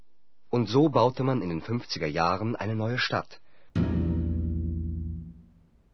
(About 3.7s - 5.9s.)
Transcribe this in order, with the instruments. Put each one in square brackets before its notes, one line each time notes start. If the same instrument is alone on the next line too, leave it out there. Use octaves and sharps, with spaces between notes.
[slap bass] A#1 E2 E3 G3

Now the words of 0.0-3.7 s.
Und so baute man in den 50er Jahren eine neue Stadt.